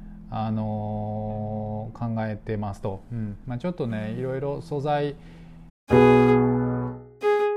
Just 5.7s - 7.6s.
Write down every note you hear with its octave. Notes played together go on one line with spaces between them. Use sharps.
B1 B2 B3 F#4 G#4
G#4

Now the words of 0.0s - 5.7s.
あのー、考えてますと、うんまあ、ちょっとねいろいろ素材